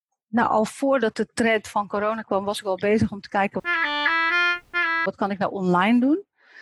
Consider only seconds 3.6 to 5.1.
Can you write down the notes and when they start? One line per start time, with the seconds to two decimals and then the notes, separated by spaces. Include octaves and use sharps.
3.66 F4
3.75 E4
3.83 D4
4.06 E4
4.30 F4
4.74 F4
4.85 E4